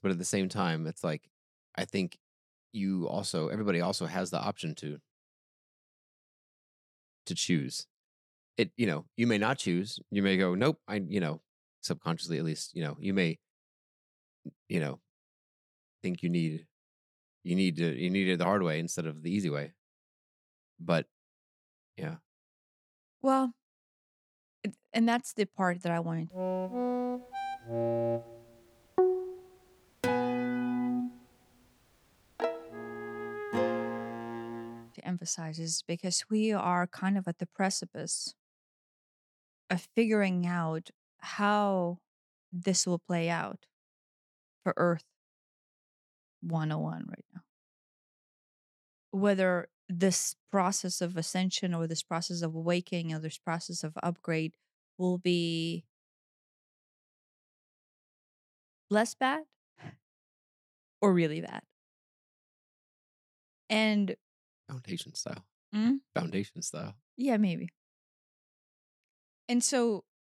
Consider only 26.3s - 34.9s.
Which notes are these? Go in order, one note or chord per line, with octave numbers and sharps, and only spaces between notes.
F#3
B3
G5
A#2
F#4
B2 B4 G#5 E7
E4 A#4 E5
A#2 G#4
A#2 A#3 F4 C5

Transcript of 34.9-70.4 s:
to emphasize is because we are kind of at the precipice of figuring out how this will play out for Earth 101 right now. Whether this process of ascension or this process of awakening or this process of upgrade will be less bad or really bad. And foundation style. Mm? Foundation style. yeah, maybe. And so